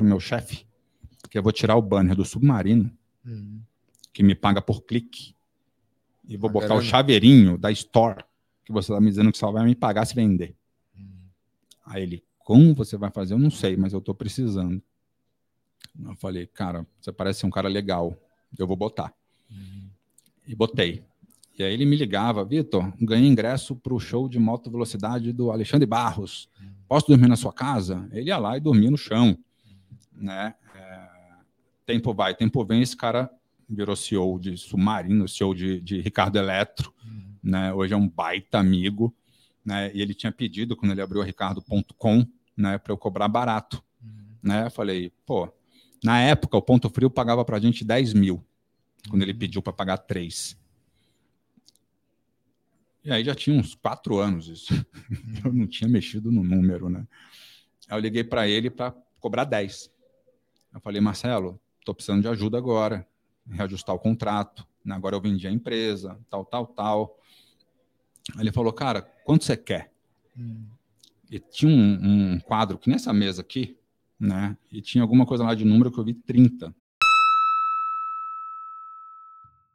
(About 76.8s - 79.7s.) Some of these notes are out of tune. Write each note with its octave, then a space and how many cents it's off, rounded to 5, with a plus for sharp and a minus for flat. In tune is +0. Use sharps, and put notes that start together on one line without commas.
E6 -15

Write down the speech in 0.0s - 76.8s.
o meu chefe que eu vou tirar o banner do Submarino, uhum. que me paga por clique, e vou ah, botar o chaveirinho da Store, que você está me dizendo que só vai me pagar se vender. Uhum. Aí ele, como você vai fazer? Eu não sei, mas eu estou precisando. Eu falei, cara, você parece ser um cara legal, eu vou botar. Uhum. E botei. E aí ele me ligava, Vitor, ganhei ingresso para o show de moto velocidade do Alexandre Barros. Uhum. Posso dormir na sua casa? Ele ia lá e dormia no chão. Né? Tempo vai, tempo vem, esse cara virou CEO de Submarino, CEO de, de Ricardo Eletro. Uhum. Né? Hoje é um baita amigo. Né? E ele tinha pedido, quando ele abriu o ricardo.com, né, para eu cobrar barato. Né? Eu falei, pô, na época, o Ponto Frio pagava para a gente 10 mil, quando ele pediu para pagar 3. E aí já tinha uns quatro anos isso. Eu não tinha mexido no número, né? Aí eu liguei para ele para cobrar 10. Eu falei, Marcelo, estou precisando de ajuda agora, reajustar o contrato. Né? Agora eu vendi a empresa, tal, tal, tal. Aí ele falou, cara, quanto você quer? Hum. E tinha um, um, quadro que nessa mesa aqui, né? E tinha alguma coisa lá de número que eu vi 30.